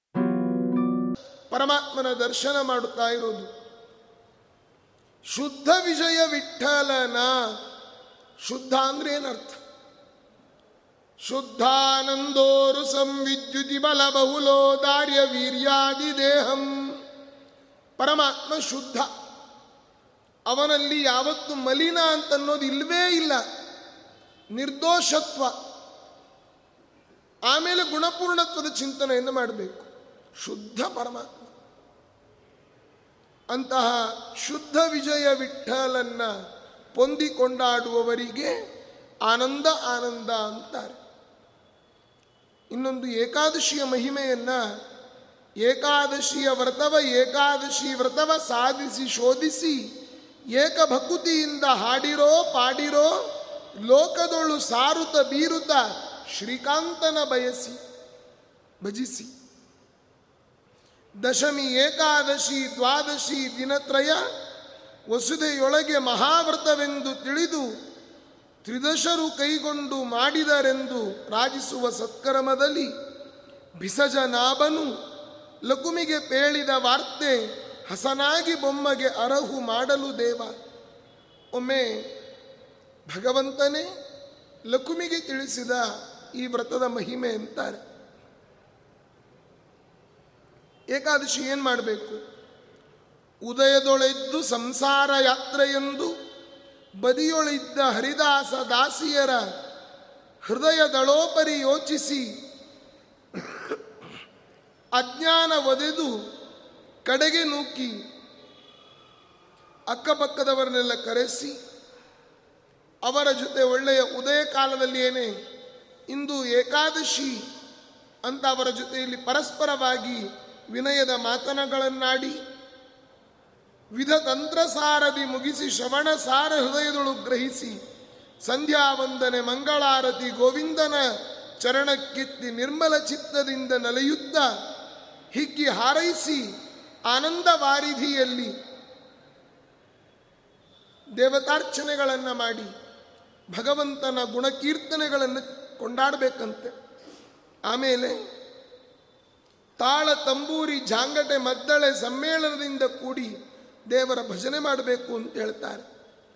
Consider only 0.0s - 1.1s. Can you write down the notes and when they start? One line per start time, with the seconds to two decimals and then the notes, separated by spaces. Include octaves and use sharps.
0.14 E3 F#3 B3 F4 G4 B4
0.72 B3 D5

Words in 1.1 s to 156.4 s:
ಪರಮಾತ್ಮನ ದರ್ಶನ ಮಾಡುತ್ತಾ ಇರೋದು. ಶುದ್ಧ ವಿಜಯ ವಿಠಲನ ಶುದ್ಧ ಅಂದ್ರೆ ಏನರ್ಥ? ಶುದ್ಧಾನಂದೋರು ಸಂವಿದ್ಯುತಿ ಬಲ ಬಹುಲೋ ದಾರ್ಯ ವೀರ್ಯಾದಿ ದೇಹಂ. ಪರಮಾತ್ಮ ಶುದ್ಧ. ಅವನಲ್ಲಿ ಯಾವತ್ತು ಮಲಿನ ಅಂತನ್ನೋದು ಇಲ್ಲವೇ ಇಲ್ಲ. ನಿರ್ದೋಷತ್ವ. ಆಮೇಲೆ ಗುಣಪೂರ್ಣತ್ವದ ಚಿಂತನೆಯನ್ನು ಮಾಡಬೇಕು. ಶುದ್ಧ ಪರಮಾತ್ಮ. ಅಂತಹ ಶುದ್ಧ ವಿಜಯ ವಿಠಲನ್ನ ಪೊಂದಿಕೊಂಡಾಡುವವರಿಗೆ ಆನಂದ ಆನಂದ ಅಂತಾರೆ. ಇನ್ನೊಂದು ಏಕಾದಶಿಯ ಮಹಿಮೆಯನ್ನು ಏಕಾದಶಿಯ ವ್ರತವ ಏಕಾದಶಿ ವ್ರತವ ಸಾಧಿಸಿ ಶೋಧಿಸಿ ಏಕಭಕುತಿಯಿಂದ ಹಾಡಿರೋ ಪಾಡಿರೋ ಲೋಕದೊಳು ಸಾರುತ ಬೀರುತ ಶ್ರೀಕಾಂತನ ಬಯಸಿ, ಭಜಿಸಿ. ದಶಮಿ ಏಕಾದಶಿ ದ್ವಾದಶಿ ದಿನತ್ರಯ ವಸುದೆಯೊಳಗೆ ಮಹಾವ್ರತವೆಂದು ತಿಳಿದು ತ್ರಿದಶರು ಕೈಗೊಂಡು ಮಾಡಿದರೆಂದು ರಾಜಿಸುವ ಸತ್ಕರ್ಮದಲ್ಲಿ ಬಿಸಜನಾಭನು ಲಕುಮಿಗೆ ಪೇಳಿದ ವಾರ್ತೆ ಹಸನಾಗಿ ಬೊಮ್ಮಗೆ ಅರಹು ಮಾಡಲು ದೇವ. ಒಮ್ಮೆ ಭಗವಂತನೇ ಲಕುಮಿಗೆ ತಿಳಿಸಿದ ಈ ವ್ರತದ ಮಹಿಮೆ ಅಂತಾರೆ ಏಕಾದಶಿ ಏನು ಮಾಡಬೇಕು? ಉದಯದೊಳೆದ್ದು ಸಂಸಾರ ಯಾತ್ರೆಯೆಂದು ಬದಿಯೊಳಿದ್ದ ಹರಿದಾಸ ದಾಸಿಯರ ಹೃದಯದಳೋಪರಿ ಯೋಚಿಸಿ ಅಜ್ಞಾನ ಒದೆದು ಕಡೆಗೆ ನೂಕಿ ಅಕ್ಕಪಕ್ಕದವರನ್ನೆಲ್ಲ ಕರೆಸಿ ಅವರ ಜೊತೆ ಒಳ್ಳೆಯ ಉದಯ ಕಾಲದಲ್ಲಿಯೇನೆ ಇಂದು ಏಕಾದಶಿ ಅಂತ ಅವರ ಜೊತೆಯಲ್ಲಿ ಪರಸ್ಪರವಾಗಿ ವಿನಯದ ಮಾತನಗಳನ್ನಾಡಿ ವಿಧ ತಂತ್ರಸಾರದಿ ಮುಗಿಸಿ ಶ್ರವಣ ಸಾರ ಹೃದಯದೊಳು ಗ್ರಹಿಸಿ ಸಂಧ್ಯಾ ವಂದನೆ ಮಂಗಳಾರತಿ ಗೋವಿಂದನ ಚರಣಕ್ಕೆತ್ತಿ ನಿರ್ಮಲ ಚಿತ್ತದಿಂದ ನಲೆಯುತ್ತ ಹಿಕ್ಕಿ ಹಾರೈಸಿ ಆನಂದ ವಾರಿಧಿಯಲ್ಲಿ ದೇವತಾರ್ಚನೆಗಳನ್ನು ಮಾಡಿ ಭಗವಂತನ ಗುಣಕೀರ್ತನೆಗಳನ್ನು ಕೊಂಡಾಡಬೇಕಂತೆ. ಆಮೇಲೆ ತಾಳ ತಂಬೂರಿ ಜಾಂಗಟೆ ಮದ್ದಳೆ ಸಮ್ಮೇಳನದಿಂದ ಕೂಡಿ ದೇವರ ಭಜನೆ ಮಾಡಬೇಕು ಅಂತ ಹೇಳ್ತಾರೆ.